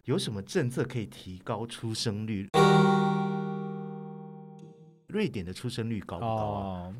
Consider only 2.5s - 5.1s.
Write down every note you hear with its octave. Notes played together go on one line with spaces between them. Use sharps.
D#3 G3 F#4 A#4